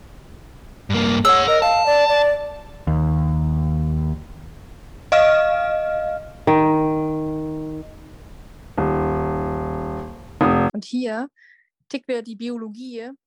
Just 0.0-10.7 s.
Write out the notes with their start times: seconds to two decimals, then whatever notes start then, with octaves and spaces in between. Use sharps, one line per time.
0.90 G2 A#3
1.25 G#4 C#5 F#5 E6
1.48 A#4 D#5
1.62 F5 A5
1.86 D5
2.09 D5
2.87 D#2
5.12 D#5 F5 F6
6.47 D#3
8.77 D#1
10.41 F1 D#6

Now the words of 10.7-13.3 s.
Und hier tickt wieder die Biologie,